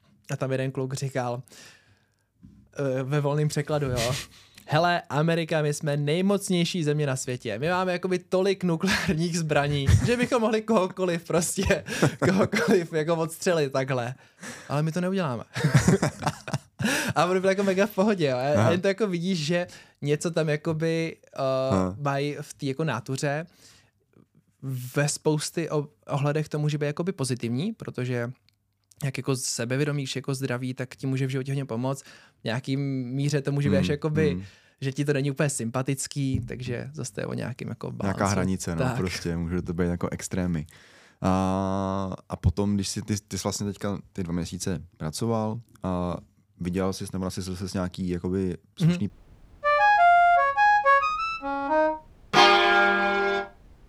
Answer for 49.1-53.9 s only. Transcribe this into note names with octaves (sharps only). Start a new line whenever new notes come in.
D5
G#5
F5
C#5
G#5
C#5
D#6
E6
C#4
D#4
G3 A#3 F4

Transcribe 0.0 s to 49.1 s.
a tam jeden kluk říkal, Eh, ve volném překladu, jo. Hele, Amerika, my jsme nejmocnější země na světě. My máme jakoby tolik nukleárních zbraní, že bychom mohli kohokoliv prostě, kohokoliv jako odstřelit takhle. Ale my to neuděláme. a on byl jako mega v pohodě, jo. A jen to jako vidíš, že něco tam jakoby uh, mají v té jako nátuře ve spousty ohledech to může být jakoby pozitivní, protože jak jako sebevědomíš, jako zdraví, tak ti může v životě hodně pomoct. V nějaký míře to může být mm, až jakoby, mm. že ti to není úplně sympatický, takže zase je o nějakým jako balancu. Nějaká hranice, no, tak. prostě, může to být jako extrémy. A, a potom, když jsi, ty, ty jsi vlastně teďka ty dva měsíce pracoval a viděl jsi, nebo jsi se nějaký jakoby slušný mm-hmm.